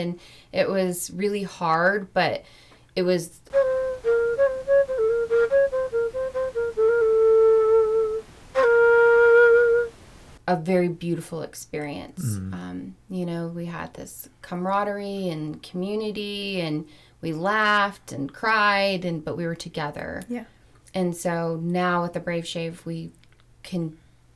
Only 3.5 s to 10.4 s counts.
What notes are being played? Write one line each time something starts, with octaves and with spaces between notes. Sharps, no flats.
C#5
C5
A#4
C#5
C5
C#5
C5
A4
A#4
A#4
C#5
C5
A#4
C5
C5
A#4
A4
A#4
A4
C5
A#4